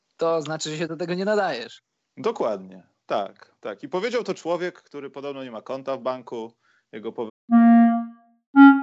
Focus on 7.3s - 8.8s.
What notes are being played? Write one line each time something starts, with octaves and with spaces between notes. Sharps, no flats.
A#3
C#4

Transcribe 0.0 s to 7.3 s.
to znaczy, że się do tego nie nadajesz. Dokładnie. Tak, tak. I powiedział to człowiek, który podobno nie ma konta w banku. Jego